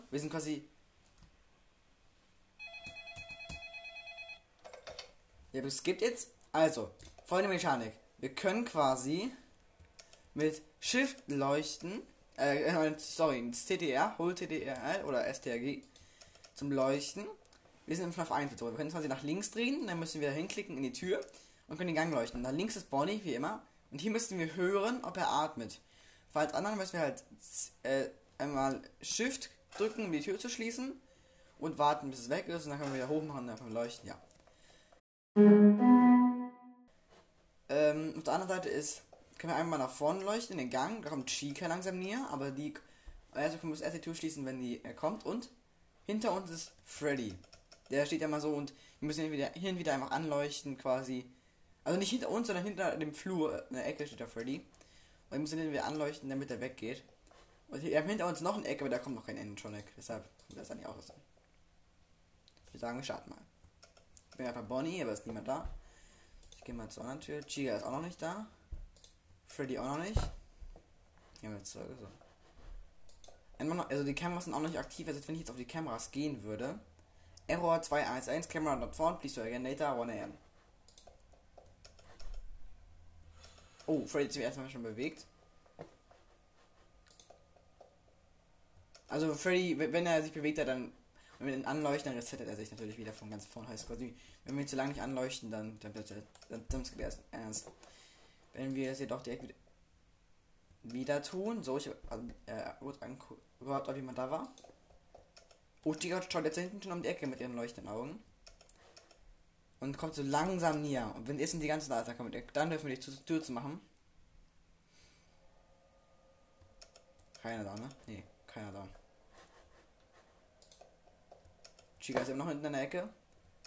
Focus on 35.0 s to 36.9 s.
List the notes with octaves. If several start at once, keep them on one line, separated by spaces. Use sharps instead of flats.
G#3
B3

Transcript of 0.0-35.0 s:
Wir sind quasi. Ja, es gibt jetzt. Also, folgende Mechanik. Wir können quasi mit Shift leuchten. Äh, sorry, CTR, Hold TTRL oder STRG zum Leuchten. Wir sind im FNAF 1 so. Wir können quasi nach links drehen, dann müssen wir hinklicken in die Tür und können den Gang leuchten. Da links ist Bonnie, wie immer. Und hier müssten wir hören, ob er atmet. Falls anderen müssen wir halt äh, einmal Shift drücken, um die Tür zu schließen. Und warten, bis es weg ist. Und dann können wir wieder hoch machen und einfach leuchten, ja.